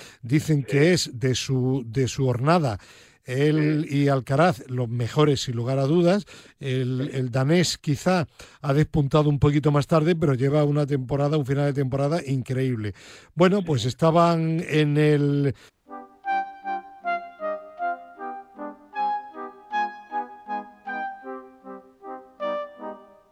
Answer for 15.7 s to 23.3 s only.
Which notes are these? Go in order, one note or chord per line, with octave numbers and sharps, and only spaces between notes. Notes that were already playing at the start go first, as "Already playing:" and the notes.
B3 D4 G4
G3 D4 F4 G5
G3 D4 F4 G5
G3 C4 F4 F5
G3 D4 G4 D#5
C4 F4 F5
B3 D#4 G4 G5
G#3 B3 D4 G4
G3 C4 G4 G#5
B3 D#4 G4
G#3 B3 F4 G#5
B3 D#4 G4 G#5
G#3 B3 D#4 G#5
G#3 B3 D#4 G5
C4 G4
G3 C4 G4
C4 D#4 G4
G3 B3 D#4 D5
G#3 B3 D#4 G4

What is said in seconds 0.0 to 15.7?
Dicen que es de su de su hornada. Él y Alcaraz, los mejores sin lugar a dudas. El, danés quizá ha despuntado un poquito más tarde, pero lleva una temporada, un final de temporada increíble. Bueno, pues estaban en el